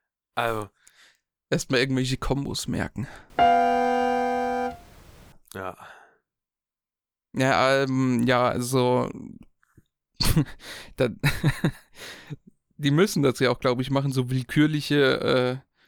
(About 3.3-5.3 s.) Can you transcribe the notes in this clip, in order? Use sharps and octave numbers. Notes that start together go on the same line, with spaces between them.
B3 F5 G5